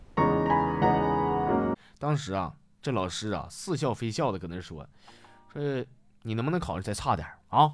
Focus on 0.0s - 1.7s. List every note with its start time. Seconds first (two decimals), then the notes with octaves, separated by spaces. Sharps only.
0.17 E2 C#3 G#3 B3 D#4 A#5 C#6
0.46 A#5
0.50 G#5 B5
0.81 E2 C#3 G#3 B3 D#4 F#5 A#5
1.47 G#2 F#3 A#3 C#4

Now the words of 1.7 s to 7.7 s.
当时啊，这老师啊似笑非笑的搁那说，说你能不能考的再差点啊？